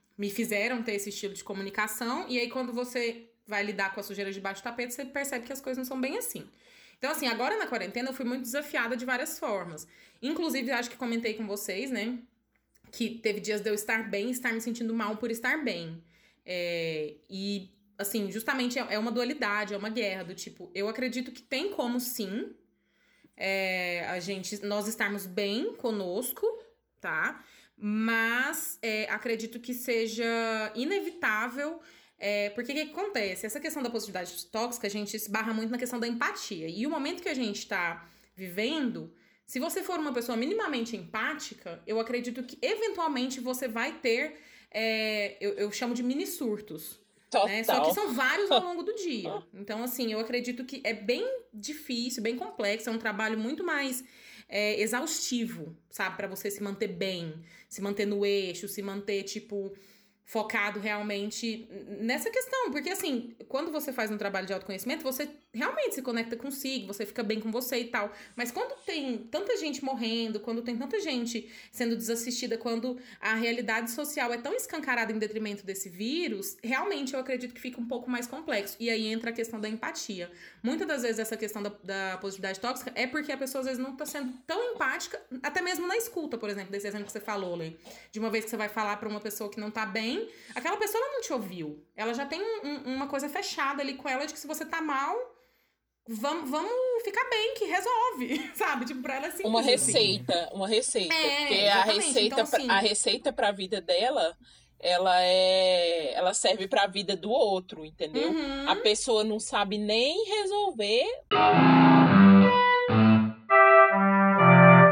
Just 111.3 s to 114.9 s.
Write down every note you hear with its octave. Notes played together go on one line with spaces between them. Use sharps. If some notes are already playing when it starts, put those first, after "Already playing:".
G#4 F#5
E3 C4
E2 G2
B4
A2
G4 E5
G3
C3 F3 D5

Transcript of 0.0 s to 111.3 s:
me fizeram ter esse estilo de comunicação, e aí quando você vai lidar com a sujeira debaixo do tapete, você percebe que as coisas não são bem assim. Então, assim, agora na quarentena eu fui muito desafiada de várias formas. Inclusive, acho que comentei com vocês, né? Que teve dias de eu estar bem e estar me sentindo mal por estar bem. É, e, assim, justamente é uma dualidade, é uma guerra do tipo, eu acredito que tem como sim é, a gente, nós estarmos bem conosco, tá? Mas é, acredito que seja inevitável é, porque o que, que, acontece? Essa questão da positividade tóxica, a gente esbarra muito na questão da empatia. E o momento que a gente está vivendo, se você for uma pessoa minimamente empática, eu acredito que eventualmente você vai ter, é, eu, eu, chamo de mini surtos. Né? Só que são vários ao longo do dia. Então, assim, eu acredito que é bem difícil, bem complexo, é um trabalho muito mais é, exaustivo, sabe? para você se manter bem, se manter no eixo, se manter, tipo focado realmente nessa questão, porque assim, quando você faz um trabalho de autoconhecimento, você realmente se conecta consigo, você fica bem com você e tal. Mas quando tem tanta gente morrendo, quando tem tanta gente sendo desassistida, quando a realidade social é tão escancarada em detrimento desse vírus, realmente eu acredito que fica um pouco mais complexo. E aí entra a questão da empatia. Muitas das vezes essa questão da, da positividade tóxica é porque a pessoa às vezes não tá sendo tão empática, até mesmo na escuta, por exemplo, desse exemplo que você falou, Lê. De uma vez que você vai falar para uma pessoa que não tá bem, aquela pessoa não te ouviu. Ela já tem um, um, uma coisa fechada ali com ela de que se você tá mal, vamos, vamos ficar bem, que resolve, sabe? Tipo, pra ela assim. Uma receita, uma receita. É, porque a receita, então, assim, a receita pra vida dela ela é ela serve para a vida do outro, entendeu? Uhum. A pessoa não sabe nem resolver